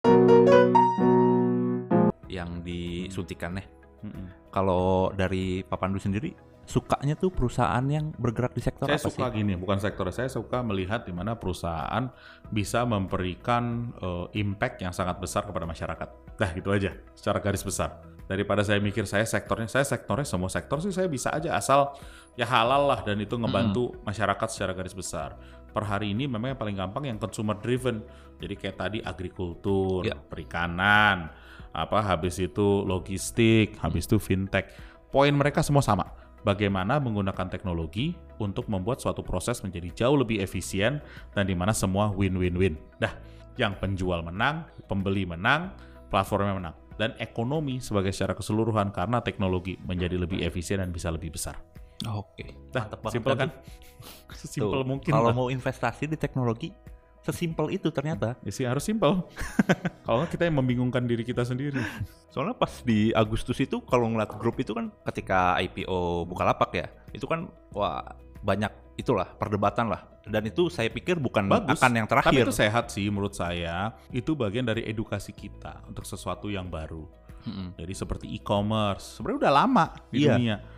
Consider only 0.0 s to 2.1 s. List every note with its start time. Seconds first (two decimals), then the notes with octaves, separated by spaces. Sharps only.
0.04 B2 A#4
0.08 F#3
0.28 A#4
0.47 C#5
0.52 B4
0.75 A#5
0.98 B2 F#3
1.91 A#2 F3 G#3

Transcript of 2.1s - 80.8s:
yang disuntikannya. Kalau dari Pak Pandu sendiri sukanya tuh perusahaan yang bergerak di sektor Saya apa suka sih? gini, bukan sektor saya suka melihat di mana perusahaan bisa memberikan eh, impact yang sangat besar kepada masyarakat. Dah gitu aja, secara garis besar. Daripada saya mikir saya sektornya, saya sektornya semua sektor sih saya bisa aja asal ya halal lah dan itu ngebantu masyarakat secara garis besar. Per hari ini memang yang paling gampang yang consumer driven. Jadi kayak tadi agrikultur, Ya. perikanan, apa habis itu logistik, habis itu fintech. Poin mereka semua sama bagaimana menggunakan teknologi untuk membuat suatu proses menjadi jauh lebih efisien dan di mana semua win-win-win. Dah, yang penjual menang, pembeli menang, platformnya menang, dan ekonomi sebagai secara keseluruhan karena teknologi menjadi lebih efisien dan bisa lebih besar. Oke. Dah, Mantep banget simpel kan? Sesimpel mungkin. Kalau mau investasi di teknologi, sesimpel itu ternyata. Ya sih harus simpel. Kalau kita yang membingungkan diri kita sendiri. Soalnya pas di Agustus itu kalau ngeliat grup itu kan ketika IPO Bukalapak ya, itu kan wah banyak itulah perdebatan lah. Dan itu saya pikir bukan Bagus. akan yang Tapi terakhir. itu sehat sih menurut saya. Itu bagian dari edukasi kita untuk sesuatu yang baru. Mm-mm. Jadi seperti e-commerce, sebenarnya udah lama di Iya. dunia.